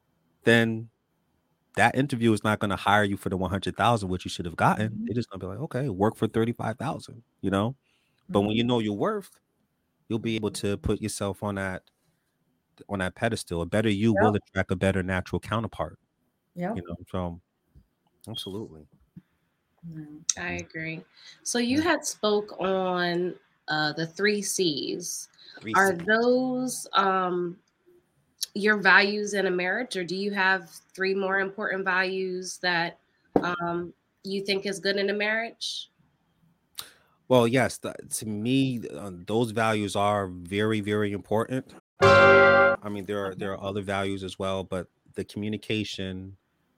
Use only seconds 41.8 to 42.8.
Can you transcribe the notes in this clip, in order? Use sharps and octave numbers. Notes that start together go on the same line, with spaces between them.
G1 G4 C#5 F5 C6 E6